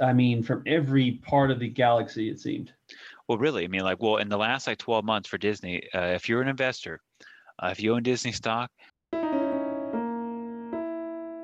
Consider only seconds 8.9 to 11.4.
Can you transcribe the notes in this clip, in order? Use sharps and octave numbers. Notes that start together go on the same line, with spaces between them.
E4
D#4
C#4
D#4
C#4
A#3
E4